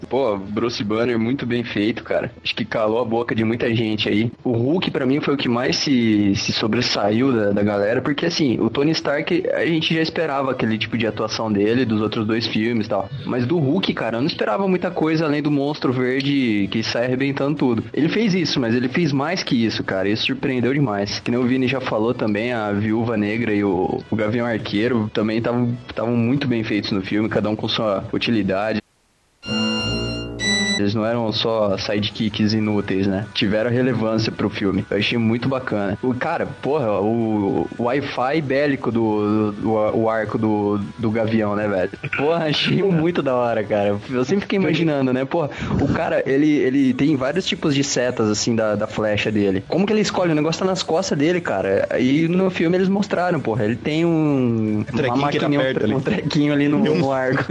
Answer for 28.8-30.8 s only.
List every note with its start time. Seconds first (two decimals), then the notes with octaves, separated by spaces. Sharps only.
29.46 A2 A3 B3 F6
29.84 A#1
30.40 G3 G#3 B6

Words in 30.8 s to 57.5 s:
Eles não eram só sidekicks inúteis, né? Tiveram relevância pro filme. Eu achei muito bacana. O cara, porra, o, o Wi-Fi bélico do, do, o arco do, do Gavião, né, velho? Porra, achei muito da hora, cara. Eu sempre fiquei imaginando, né? Porra, o cara, ele, ele tem vários tipos de setas, assim, da, da flecha dele. Como que ele escolhe? O negócio tá nas costas dele, cara. E no filme eles mostraram, porra. Ele tem um. Um trequinho, maquininha, um, um, trequinho ali no, no arco.